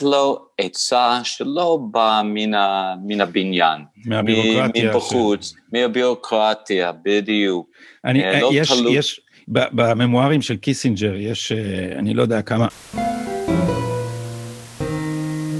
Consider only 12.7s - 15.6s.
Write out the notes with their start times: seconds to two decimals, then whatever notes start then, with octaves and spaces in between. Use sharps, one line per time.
12.93 A3 B3 F5
13.27 G4
13.48 F2 E3 F3 G3 C#4 E4
13.66 A#2 B4
14.80 D#3 C4